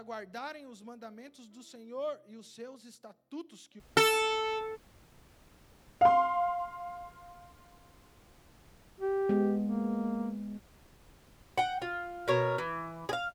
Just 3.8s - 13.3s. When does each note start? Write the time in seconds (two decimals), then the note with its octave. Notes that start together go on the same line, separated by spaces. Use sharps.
3.97 A4
6.01 F5 C6
9.00 G4
9.29 G#3 B3
9.62 A#3
11.58 F#5 G5
11.82 F4
12.28 B2 A#4 C#5
12.58 E3
13.09 G#4 F5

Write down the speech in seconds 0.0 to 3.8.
guardarem os mandamentos do Senhor e os seus estatutos que